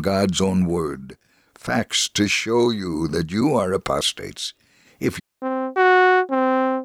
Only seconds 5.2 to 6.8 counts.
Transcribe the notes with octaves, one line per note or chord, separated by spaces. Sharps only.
C4
F#4
C4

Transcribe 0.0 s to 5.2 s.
God's own word, facts to show you that you are apostates. If